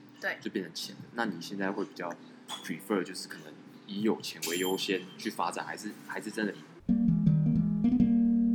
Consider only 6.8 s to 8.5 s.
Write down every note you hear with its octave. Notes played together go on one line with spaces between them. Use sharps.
G3 A#3
E3 G#3
D#3 G3
A#3
E3 G#3
A#3
B3
G3 A#3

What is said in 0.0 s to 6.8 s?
对，就变成钱的。那你现在会比较 prefer 就是可能 以有钱为优先去发展，还是还是真的